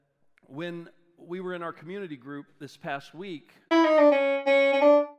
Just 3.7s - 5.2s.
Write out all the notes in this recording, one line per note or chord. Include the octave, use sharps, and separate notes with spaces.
E4
D#4
D4
C#4
C#4
C#4
D4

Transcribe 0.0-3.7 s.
when we were in our community group this past week,